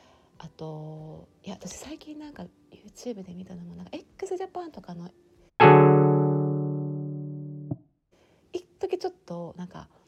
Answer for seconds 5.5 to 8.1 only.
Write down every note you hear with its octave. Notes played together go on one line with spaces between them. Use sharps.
D3 F#3 F#4 G#4 A4 G#5